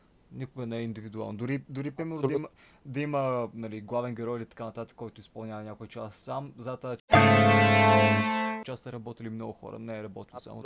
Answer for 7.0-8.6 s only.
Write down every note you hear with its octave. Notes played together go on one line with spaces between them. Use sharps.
G#2 C#3 A3 C5 F5 D#6 G6